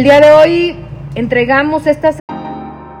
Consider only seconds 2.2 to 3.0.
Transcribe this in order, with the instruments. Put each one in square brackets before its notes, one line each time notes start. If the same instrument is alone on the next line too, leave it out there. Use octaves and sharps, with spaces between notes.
[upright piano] D2 D3 F3 C4 D#4 G5 A#5
G5 A#5